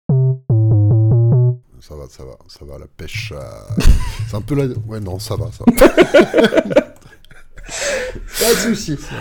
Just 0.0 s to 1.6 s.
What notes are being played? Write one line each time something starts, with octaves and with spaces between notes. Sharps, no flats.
C3
A2
G#2
A2
A#2
B2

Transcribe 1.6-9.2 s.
Ça va, ça va, ça va, la pêche. euh, C'est un peu la. Ouais, non, ça va, ça va. Pas de soucis.